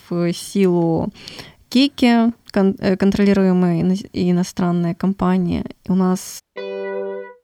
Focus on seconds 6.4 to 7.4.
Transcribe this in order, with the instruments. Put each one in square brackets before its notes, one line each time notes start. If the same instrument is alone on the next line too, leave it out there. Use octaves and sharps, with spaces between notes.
[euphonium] G3 [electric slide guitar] B4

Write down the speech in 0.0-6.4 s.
в силу Кики, кон- э, контролируемые ино- иностранные компании. У нас